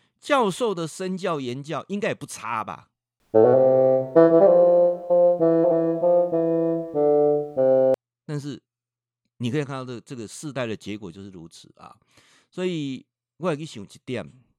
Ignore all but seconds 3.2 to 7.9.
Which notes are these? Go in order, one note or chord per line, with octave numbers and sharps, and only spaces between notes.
A2
B2
C3
E3
E3
G3
F3
F3
E3
F3
E3
F3
E3
D3
C3